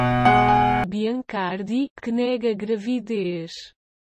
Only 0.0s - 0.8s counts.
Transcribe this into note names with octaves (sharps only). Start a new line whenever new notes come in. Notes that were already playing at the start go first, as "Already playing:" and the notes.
Already playing: B2 F#5
G#3 F#5
G#5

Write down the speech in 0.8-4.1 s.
Biancardi, que nega gravidez.